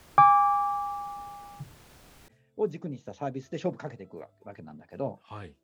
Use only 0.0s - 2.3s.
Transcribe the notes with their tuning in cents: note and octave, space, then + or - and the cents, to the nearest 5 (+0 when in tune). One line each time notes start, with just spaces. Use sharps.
G#5 -35 D6 -15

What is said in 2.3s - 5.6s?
を軸にしたサービスで勝負かけていくわけなんだけど、はい。